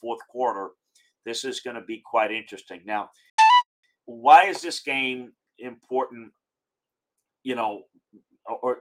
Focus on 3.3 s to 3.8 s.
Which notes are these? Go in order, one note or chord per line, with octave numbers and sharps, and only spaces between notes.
A5
B5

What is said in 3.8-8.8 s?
why is this game important? You know, or